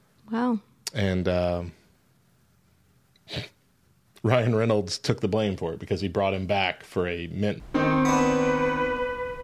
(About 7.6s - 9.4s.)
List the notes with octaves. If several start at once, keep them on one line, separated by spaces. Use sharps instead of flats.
D#3 C4 D#4
B3 D4 B4